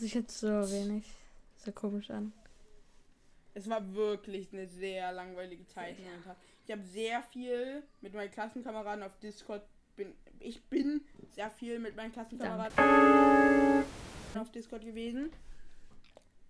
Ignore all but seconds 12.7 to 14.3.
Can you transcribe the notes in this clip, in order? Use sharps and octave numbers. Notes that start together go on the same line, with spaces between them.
C#4 D4 G#4 A4 C#5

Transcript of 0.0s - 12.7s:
sich jetzt so wenig, so komisch an. Es war wirklich eine sehr langweilige Zeit momentan. Ich habe sehr viel mit meinen Klassenkameraden auf Discord. Bin, ich bin sehr viel mit meinen Klassenkameraden